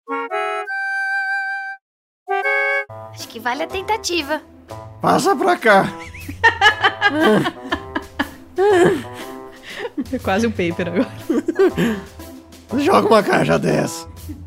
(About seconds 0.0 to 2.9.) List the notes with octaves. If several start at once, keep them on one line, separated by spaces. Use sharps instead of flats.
C#4 A#4 C#6
F#4 G#4 E5 E6
G5 G6
G4 F#5
G#4 C#5 G5 G6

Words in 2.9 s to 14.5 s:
Acho que vale a tentativa. Passa pra cá. É quase um paper agora. Joga uma caixa dessa.